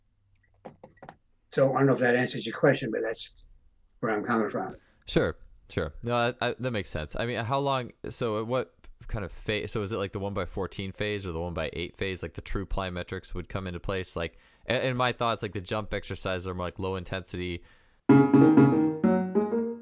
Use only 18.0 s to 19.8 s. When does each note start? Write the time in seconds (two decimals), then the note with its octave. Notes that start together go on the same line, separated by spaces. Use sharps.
18.09 C#3
18.33 C#3
18.41 D#3
18.57 C#3
18.72 D#3
19.04 F#3
19.35 G#3
19.51 A#3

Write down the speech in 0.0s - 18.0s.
So I don't know if that answers your question, but that's where I'm coming from. Sure, sure. No, I, I, that makes sense. I mean, how long? So what kind of phase? So is it like the one by fourteen phase or the one by eight phase? Like the true plyometrics would come into place? Like, in my thoughts, like the jump exercises are more like low intensity,